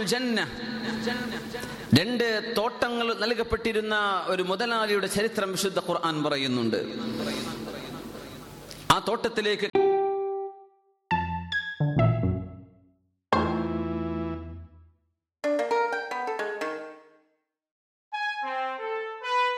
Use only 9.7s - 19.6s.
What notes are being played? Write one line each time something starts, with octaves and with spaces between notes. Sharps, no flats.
G4
F2 A5
G#6
D3
A1 A#2 E5
F#2
E2 E3 A3 D#4 F4 C5
D4
A#3
A#4
G5
B3
A4
G#3
D#3
G#5
C4
A4
B4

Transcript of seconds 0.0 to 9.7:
ജന്ന. രണ്ട് തോട്ടങ്ങൾ നൽകപ്പെട്ടിരുന്ന ഒരു മുതലാളിയുടെ ചരിത്രം വിശുദ്ധ ഖുർആൻ പറയുന്നുണ്ട്. ആ തോട്ടത്തിലേക്ക്